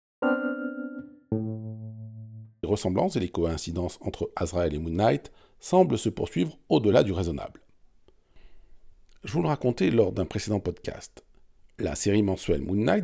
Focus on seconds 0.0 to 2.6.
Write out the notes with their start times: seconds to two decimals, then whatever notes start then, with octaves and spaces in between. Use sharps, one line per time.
0.22 B3 C4 D4 F6
1.32 A2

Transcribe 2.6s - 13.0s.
ressemblances et les coïncidences entre Azrael et Moon Knight semblent se poursuivre au-delà du raisonnable. Je vous le racontais lors d'un précédent podcast. La série mensuelle Moon Knight